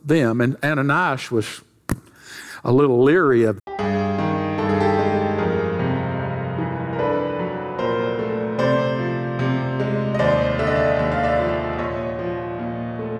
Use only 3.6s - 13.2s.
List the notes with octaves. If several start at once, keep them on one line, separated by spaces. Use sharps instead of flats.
G4
G2 G#4
D#3
G2 A4
G#4
G4 A4
G#3
F2 G#4 A#4
C3
F2
E3
A#4
D4 A4 B4
F#3
A#2 A#4 C5
A3
C3 C5 D5
F3
C3
G#3
D#5
D#2 C5 D5
D3 E5
D#5
D5 E5
D#2 E5
F5
D5 E5
F3
E5
A#2 C#5 D#5
F3
A#2
A3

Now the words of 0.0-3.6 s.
them. And Ananias was a little leery of